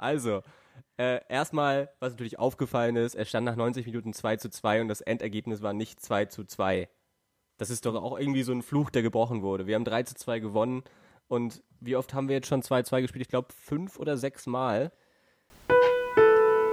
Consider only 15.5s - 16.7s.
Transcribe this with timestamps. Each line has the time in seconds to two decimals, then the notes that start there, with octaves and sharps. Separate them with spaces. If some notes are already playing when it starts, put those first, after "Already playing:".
15.70 B4
16.17 A4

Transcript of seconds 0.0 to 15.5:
Also, äh, erstmal, was natürlich aufgefallen ist, er stand nach 90 Minuten 2 zu 2 und das Endergebnis war nicht 2 zu 2. Das ist doch auch irgendwie so ein Fluch, der gebrochen wurde. Wir haben 3 zu 2 gewonnen und wie oft haben wir jetzt schon 2-2 gespielt? Ich glaube fünf oder sechs Mal.